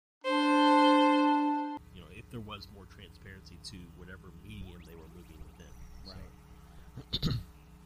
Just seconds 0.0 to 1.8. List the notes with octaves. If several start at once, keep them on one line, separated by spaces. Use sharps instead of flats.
D4 C5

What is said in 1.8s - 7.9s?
you know, if there was more transparency to whatever medium they were moving within. So- Right.